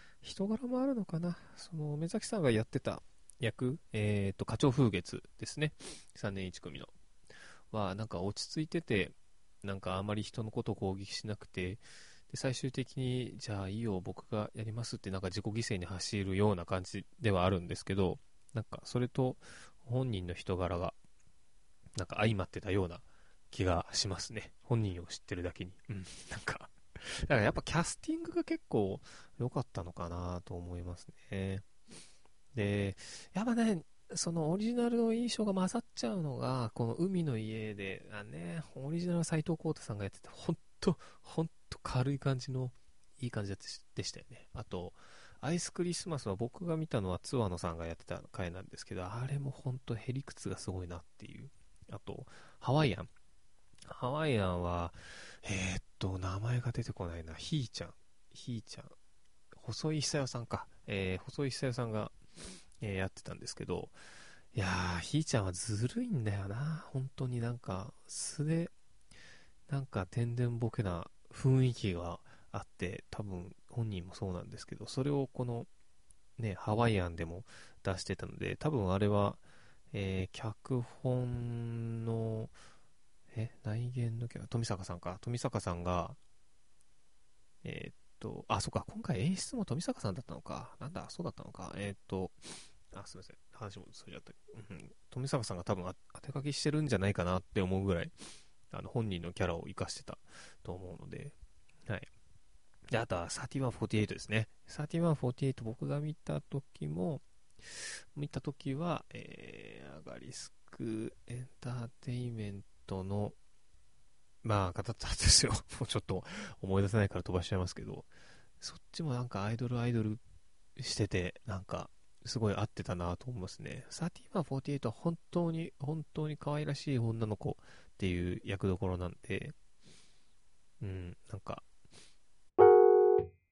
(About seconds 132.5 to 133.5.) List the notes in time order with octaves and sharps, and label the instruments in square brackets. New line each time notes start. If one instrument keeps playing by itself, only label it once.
[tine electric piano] F#4 G#4 A#4 F#5